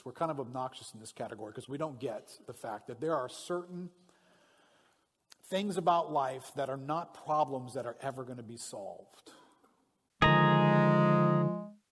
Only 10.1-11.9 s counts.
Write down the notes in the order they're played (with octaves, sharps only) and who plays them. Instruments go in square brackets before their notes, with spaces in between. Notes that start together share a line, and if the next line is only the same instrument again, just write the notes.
[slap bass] D3 D#3 [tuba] F3 [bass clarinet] G#3 [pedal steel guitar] G#4 A#5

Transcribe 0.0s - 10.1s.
We're kind of obnoxious in this category because we don't get the fact that there are certain things about life that are not problems that are ever going to be solved.